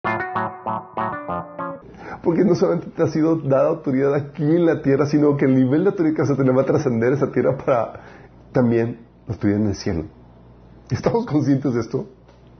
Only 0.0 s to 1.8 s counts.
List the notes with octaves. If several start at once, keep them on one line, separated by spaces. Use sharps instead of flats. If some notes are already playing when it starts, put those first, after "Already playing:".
A2 F#3 F4
F#4
A2 F#3
A2 F#3
A2 F#3 F#4
D4
F2 F3
F3 C#4